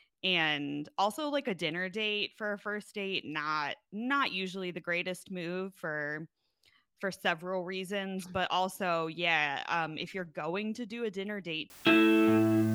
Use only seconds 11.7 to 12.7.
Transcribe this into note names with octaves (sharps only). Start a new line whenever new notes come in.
A3 E4
A2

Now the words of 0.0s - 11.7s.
And also like a dinner date for a first date not not usually the greatest move for for several reasons but also yeah um if you're going to do a dinner date